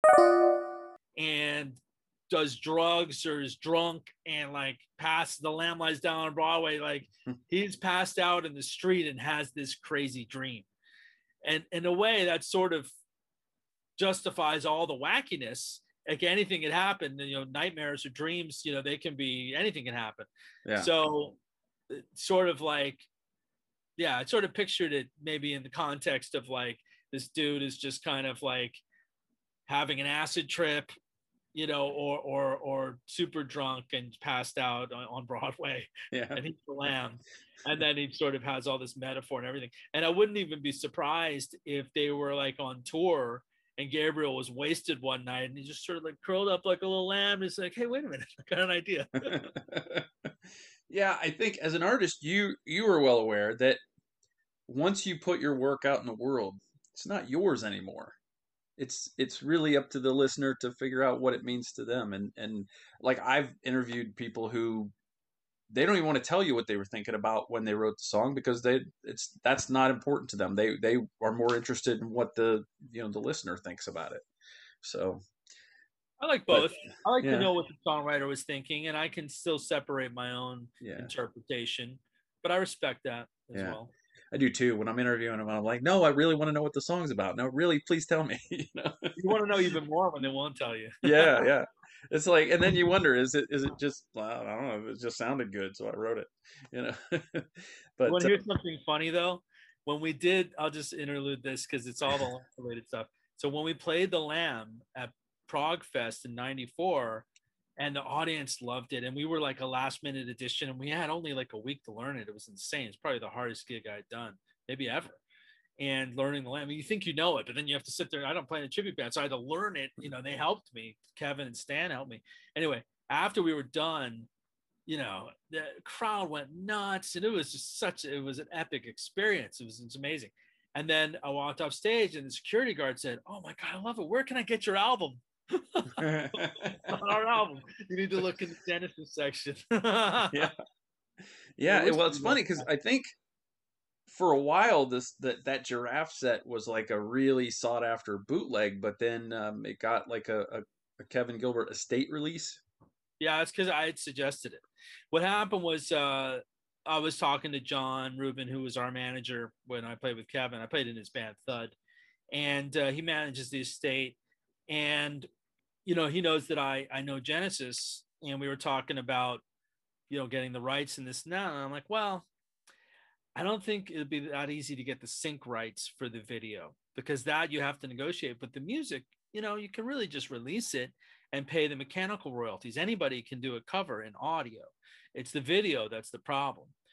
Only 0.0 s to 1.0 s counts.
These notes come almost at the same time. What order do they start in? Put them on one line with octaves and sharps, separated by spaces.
D#5 F#5 D5 F4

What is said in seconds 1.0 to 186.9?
and does drugs or is drunk and like pass the lamb lies down on Broadway. Like hmm. he's passed out in the street and has this crazy dream. And in a way that sort of justifies all the wackiness. Like anything can happen, you know, nightmares or dreams, you know, they can be anything can happen. yeah. So, sort of like, yeah, I sort of pictured it maybe in the context of like this dude is just kind of like having an acid trip, you know, or or or super drunk and passed out on, on Broadway, yeah. and he's the lamb, and then he sort of has all this metaphor and everything. And I wouldn't even be surprised if they were like on tour and Gabriel was wasted one night and he just sort of like curled up like a little lamb. He's like, hey, wait a minute, I got an idea. yeah, I think as an artist, you you are well aware that once you put your work out in the world, it's not yours anymore. It's it's really up to the listener to figure out what it means to them. And and like I've interviewed people who they don't even want to tell you what they were thinking about when they wrote the song because they it's that's not important to them. They they are more interested in what the you know the listener thinks about it. So I like both. But, I like yeah. to know what the songwriter was thinking, and I can still separate my own yeah. interpretation. But I respect that as Yeah. well. I do too. When I'm interviewing them, I'm like, no, I really want to know what the song's about. No, really, please tell me. you know? You want to know even more when they won't tell you. yeah, yeah. It's like, and then you wonder, is it is it just? Well, I don't know. It just sounded good, so I wrote it. You know. but Well, uh, here's something funny though. When we did, I'll just interlude this because it's all the related stuff. So when we played the Lamb at ProgFest in '94, and the audience loved it, and we were like a last minute addition, and we had only like a week to learn it. It was insane. It's probably the hardest gig I'd done, maybe ever. And learning the Lamb, you think you know it, but then you have to sit there. I don't play in a tribute band, so I had to learn it. You know, they helped me. Kevin and Stan helped me. Anyway, after we were done, you know, the crowd went nuts, and it was just such. It was an epic experience. It was, it was amazing. And then I walked off stage, and the security guard said, "Oh my god, I love it. Where can I get your album?" on our album. You need to look in the Genesis section. yeah, yeah. It was well, it's funny because I think for a while this that that giraffe set was like a really sought after bootleg, but then um, it got like a, a, a Kevin Gilbert estate release. Yeah, that's because I had suggested it. What happened was uh, I was talking to John Rubin, who was our manager when I played with Kevin. I played in his band Thud, and uh, he manages the estate. And you know, he knows that I I know Genesis, and we were talking about you know getting the rights and this and that. And I'm like, well, I don't think it'd be that easy to get the sync rights for the video because that you have to negotiate. But the music, you know, you can really just release it and pay the mechanical royalties. Anybody can do a cover in audio. It's the video that's the problem.